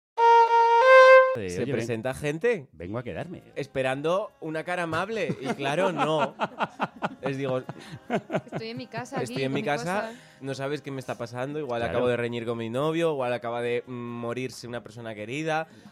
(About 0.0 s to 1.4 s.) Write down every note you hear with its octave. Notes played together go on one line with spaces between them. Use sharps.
A#4
A#4
C5